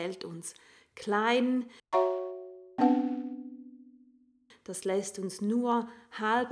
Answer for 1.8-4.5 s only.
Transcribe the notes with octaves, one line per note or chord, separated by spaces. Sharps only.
F#4 C#5 E5 F#5 A#5 C#6
B3 C4 D4 B4 F#5